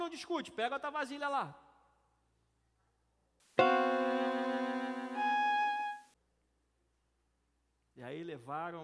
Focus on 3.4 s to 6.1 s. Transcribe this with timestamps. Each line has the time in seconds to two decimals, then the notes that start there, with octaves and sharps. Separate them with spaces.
3.59 B3 C4 F#4 C5 F5
5.17 G#5